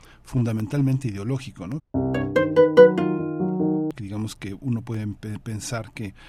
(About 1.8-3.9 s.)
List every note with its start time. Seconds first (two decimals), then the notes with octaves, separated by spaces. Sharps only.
1.94 C2
2.14 G2 C#5
2.35 D#3 C5
2.56 D#3 B4
2.77 F#3 B4
2.98 D#3 F4
3.19 D#3
3.40 F#3
3.60 D#3